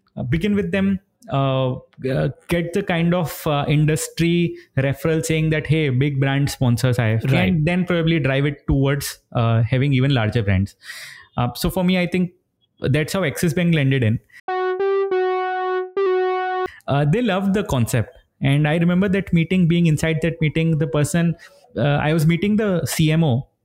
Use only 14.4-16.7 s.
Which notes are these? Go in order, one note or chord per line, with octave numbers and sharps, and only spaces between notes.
F#4
G4
F#4
G4
F#4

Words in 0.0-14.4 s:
Uh, begin with them, uh, uh, get the kind of uh, industry referral saying that hey big brand sponsors IFP right. and then probably drive it towards uh, having even larger brands uh, so for me, I think that's how Axis Bank landed in.